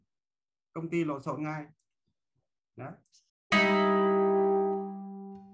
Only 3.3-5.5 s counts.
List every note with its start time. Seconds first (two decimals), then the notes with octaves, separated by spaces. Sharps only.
3.52 G3 D#4 E4 G4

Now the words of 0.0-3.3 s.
Công ty lộn xộn ngay. Đó.